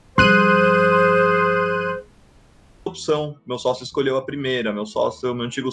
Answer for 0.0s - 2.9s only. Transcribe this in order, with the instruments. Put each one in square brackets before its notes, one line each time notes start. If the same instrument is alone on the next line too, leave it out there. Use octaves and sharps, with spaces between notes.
[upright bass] G2 F3 [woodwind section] G#4 C5 [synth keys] C6 F#6 D#7